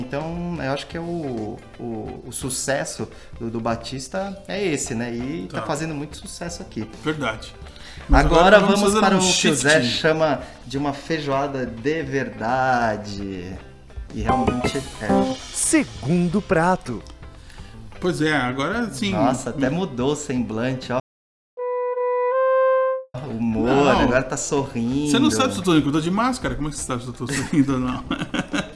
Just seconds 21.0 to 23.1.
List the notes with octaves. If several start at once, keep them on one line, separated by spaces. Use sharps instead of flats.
B4
B4
C5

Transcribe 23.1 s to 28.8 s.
O humor, Não. agora tá sorrindo. Você não sabe se eu tô rindo, eu tô de máscara. Como é que você sabe se eu tô sorrindo ou não?